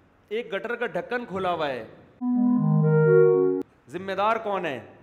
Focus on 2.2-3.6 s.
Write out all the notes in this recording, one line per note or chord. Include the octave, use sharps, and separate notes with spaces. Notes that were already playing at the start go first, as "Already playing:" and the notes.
Already playing: B3
G#3
D#3
A#4
F#4
C#4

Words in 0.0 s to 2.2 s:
ایک گٹر کا ڈھکن کھلا ہوا ہے